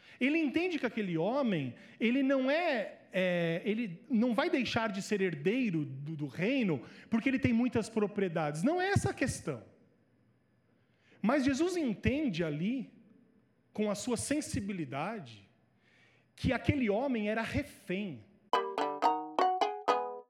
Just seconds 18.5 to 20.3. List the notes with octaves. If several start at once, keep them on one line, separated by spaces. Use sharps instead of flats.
G3 A#3 B5
D3 G3
D#3 F#5 A#5
F#4 F#5
G#4 F#5 G5
G#3 B3 G#4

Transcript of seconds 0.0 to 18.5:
Ele entende que aquele homem, ele não é, é ele não vai deixar de ser herdeiro do, do reino porque ele tem muitas propriedades. Não é essa a questão. Mas Jesus entende ali, com a sua sensibilidade, que aquele homem era refém